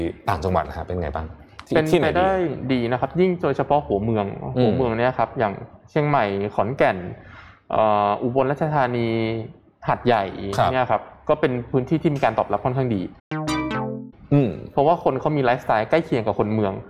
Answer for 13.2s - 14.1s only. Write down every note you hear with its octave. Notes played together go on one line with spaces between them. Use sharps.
D#3
C2 D#4 B5 D6
C3 A3